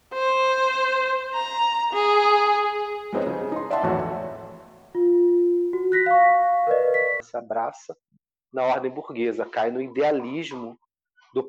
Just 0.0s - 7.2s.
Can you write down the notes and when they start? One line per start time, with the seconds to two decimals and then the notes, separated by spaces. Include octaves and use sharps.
0.14 C5
1.34 A#5
1.93 G#4
3.13 G#3 B3 C4 D#4 C#5
3.27 C#3
3.52 D#4 C6
3.71 D5 E5 F#5 G5 A5 C6
3.83 G#1 E2 A2 A3 F#4 C#5
4.95 F4
5.73 F#4
5.92 F#6 A#6 B6
6.06 F5 C#6
6.67 A#4 B4 D5 D#5
6.94 B6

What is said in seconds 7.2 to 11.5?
Se abraça na ordem burguesa, cai no idealismo do